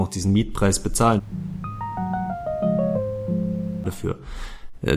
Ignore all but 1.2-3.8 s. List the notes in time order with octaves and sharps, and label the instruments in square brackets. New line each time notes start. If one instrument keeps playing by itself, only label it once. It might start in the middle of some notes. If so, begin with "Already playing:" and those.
Already playing: [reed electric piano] G#2
D#3 F#3
G#2 D#6
A#5
F#3 F#5
F#5
C#2 F5
D#5
C#3 F3 G#3 D#5
C#5
G#2 C5
F3 G#3